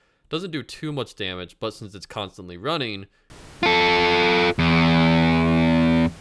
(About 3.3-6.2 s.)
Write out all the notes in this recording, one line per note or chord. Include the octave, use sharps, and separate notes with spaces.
F4 A4
E2